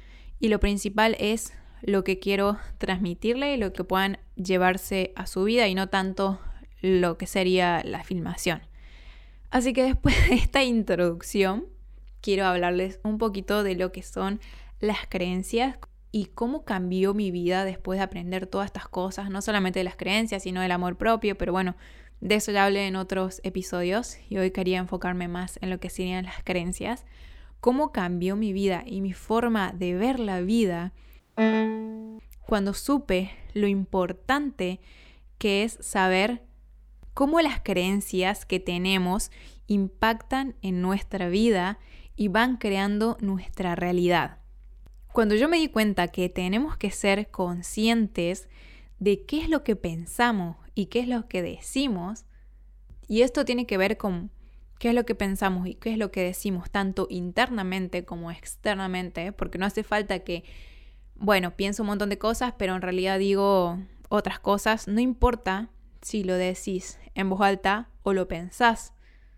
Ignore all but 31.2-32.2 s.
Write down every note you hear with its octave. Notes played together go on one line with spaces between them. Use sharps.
A3